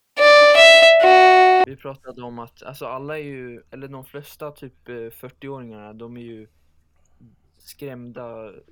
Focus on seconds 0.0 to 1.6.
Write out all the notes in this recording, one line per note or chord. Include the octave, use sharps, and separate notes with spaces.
D5
E5
F#4